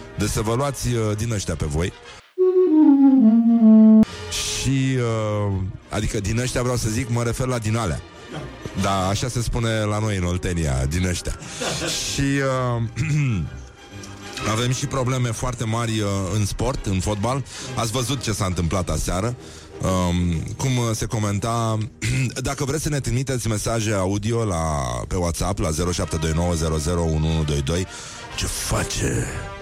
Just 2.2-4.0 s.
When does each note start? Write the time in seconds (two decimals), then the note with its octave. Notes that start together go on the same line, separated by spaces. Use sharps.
2.38 F#4
2.54 F#4
2.68 D#4
2.83 C#4
2.98 C#4
3.08 C4
3.18 A3
3.29 A#3
3.44 A#3
3.59 A3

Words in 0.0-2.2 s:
Deci să vă luați uh, din ăștia pe voi.